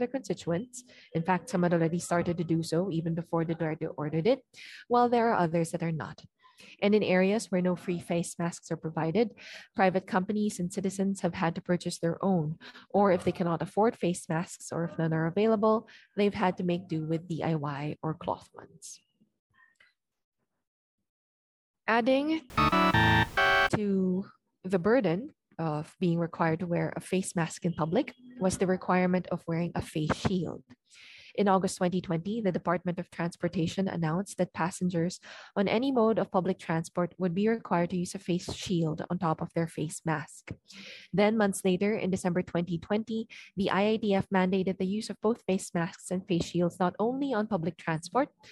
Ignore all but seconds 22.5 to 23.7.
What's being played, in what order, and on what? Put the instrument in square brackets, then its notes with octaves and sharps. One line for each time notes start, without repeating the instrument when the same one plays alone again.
[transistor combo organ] D2 A3 D#4 C#6 D#6 E6
F#3 D4 E4 E5 B5
E2 A2 G5 A5 A#5
G4 C#5 E5 F#5 G5